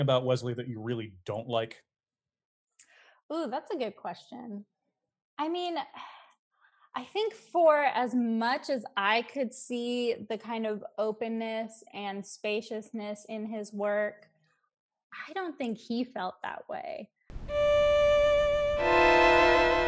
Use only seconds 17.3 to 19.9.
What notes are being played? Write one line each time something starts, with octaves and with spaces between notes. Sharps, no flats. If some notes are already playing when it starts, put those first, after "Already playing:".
D5
D#4 F4 B4 C5 E5 A5